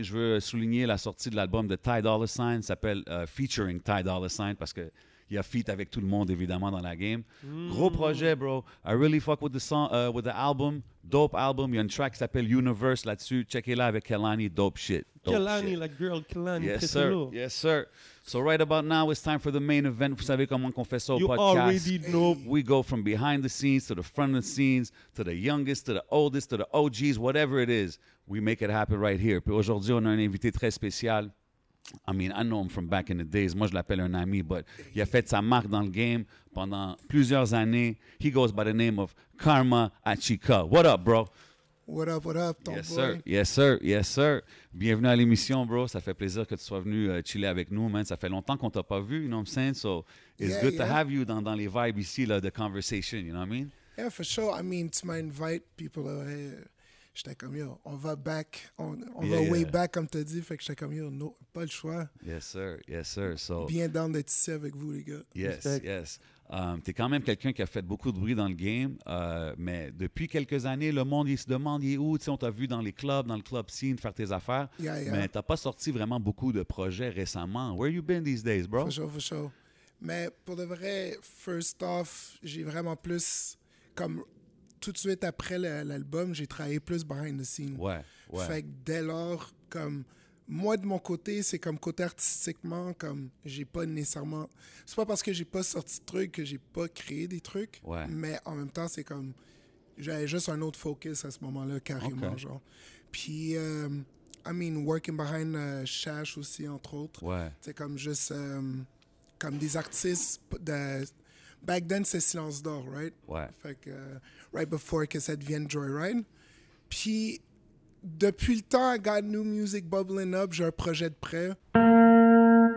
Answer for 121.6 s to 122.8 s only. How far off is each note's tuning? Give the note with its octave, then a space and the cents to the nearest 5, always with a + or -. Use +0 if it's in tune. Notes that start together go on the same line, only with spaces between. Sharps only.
A#3 -25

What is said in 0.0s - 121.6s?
Je veux souligner la sortie de l'album de Ty Dolla Sign, s'appelle euh, featuring Ty Dolla Sign parce que il y a feat avec tout le monde évidemment dans la game. Gros projet, bro. I really fuck with the song, uh, with the album. Dope album. Il y a une track qui s'appelle Universe là-dessus. Checkez-la avec Kelani. Dope shit. Dope Kelani, shit. la girl Kelani, Yes, sir. solo. Yes, sir. So right about now, it's time for the main event. Vous savez comment qu'on fait ça au You podcast. already know. We go from behind the scenes to the front of the scenes, to the youngest, to the oldest, to the OGs, whatever it is. We make it happen right here. Puis aujourd'hui, on a un invité très spécial. I mean, I know him from back in the days. Moi, je l'appelle un ami, but il a fait sa marque dans le game pendant plusieurs années. He goes by the name of Karma Achika. What up, bro? What up, what up, ton Yes, boy? sir. Yes, sir. Yes, sir. Bienvenue à l'émission, bro. Ça fait plaisir que tu sois venu euh, chiller avec nous, man. Ça fait longtemps qu'on t'a pas vu, you know what I'm saying? So, it's Yeah, good to have you dans, dans les vibes ici, là, de conversation, you know what I mean? Yeah, for sure. I mean, tu m'invites, people, là, hey, j'étais comme, yo, on va back, on, on Yeah, va way back, comme t'as dit, fait que j'étais comme, yo, no, pas le choix. Yes, sir. Yes, sir. So, Bien down d'être ici avec vous, les gars. yes, Respect. yes. Um, T'es quand même quelqu'un qui a fait beaucoup de bruit dans le game, euh, mais depuis quelques années, le monde, il se demande, il est où? Tu sais, on t'a vu dans les clubs, dans le club scene, faire tes affaires, Yeah, yeah. mais t'as pas sorti vraiment beaucoup de projets récemment. Where you been these days, bro? For sure, for sure. Mais pour de vrai, first off, j'ai vraiment plus, comme tout de suite après l'album, j'ai travaillé plus behind the scene. Ouais, ouais. Fait que dès lors, comme moi de mon côté, c'est comme côté artistiquement, comme j'ai pas nécessairement. C'est pas parce que j'ai pas sorti de trucs que j'ai pas créé des trucs. Ouais. Mais en même temps, c'est comme j'avais juste un autre focus à ce moment-là, carrément, genre. Puis, euh, I mean, working behind euh, Shash aussi, entre autres. Ouais. C'est comme juste euh, comme des artistes de back then, c'est Silence d'or, right? Ouais. Fait que, euh, right before que ça devienne Joyride. Puis, depuis le temps, I got new music bubbling up, j'ai un projet de prêt.